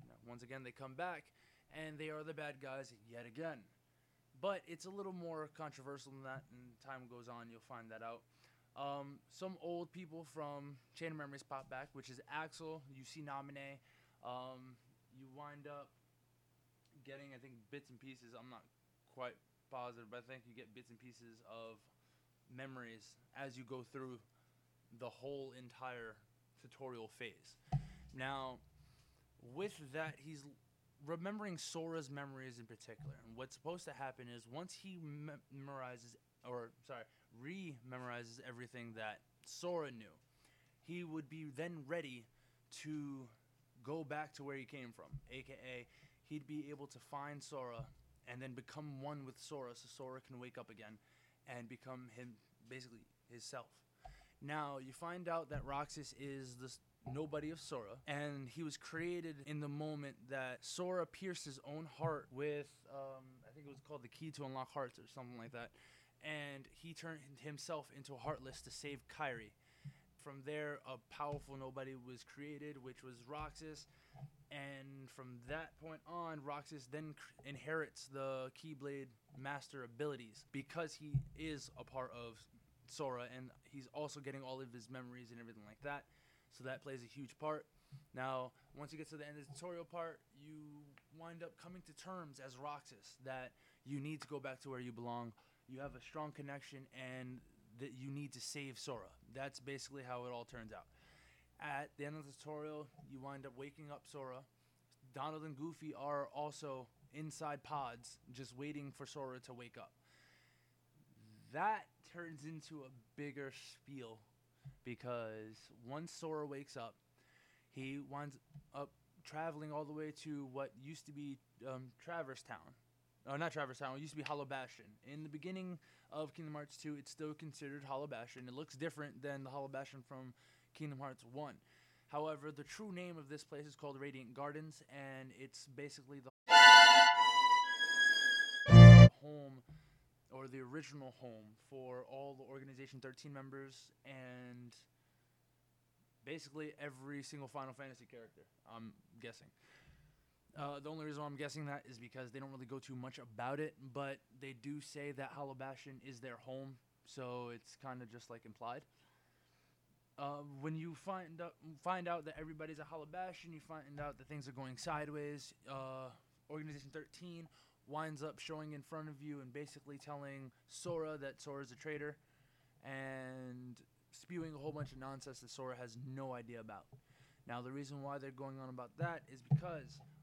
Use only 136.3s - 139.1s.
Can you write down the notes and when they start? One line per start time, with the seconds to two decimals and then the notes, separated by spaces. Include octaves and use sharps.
136.50 F5 A5 B5 F#6
137.18 B5
137.68 G#6
138.70 A#1 F3 D5